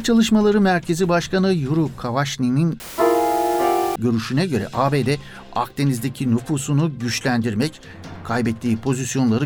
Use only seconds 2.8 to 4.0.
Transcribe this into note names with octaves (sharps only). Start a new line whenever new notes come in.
E4 F4 G#4 A#4
G4 D5 F5 F#5